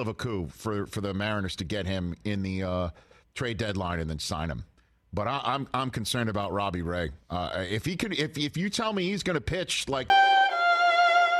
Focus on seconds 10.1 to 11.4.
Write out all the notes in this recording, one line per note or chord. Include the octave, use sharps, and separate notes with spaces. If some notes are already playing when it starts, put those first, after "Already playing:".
Already playing: G5
F5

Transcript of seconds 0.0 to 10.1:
of a coup for for the Mariners to get him in the uh, trade deadline and then sign him. But I, I'm I'm concerned about Robbie Ray. Uh, if he could, if if you tell me he's going to pitch like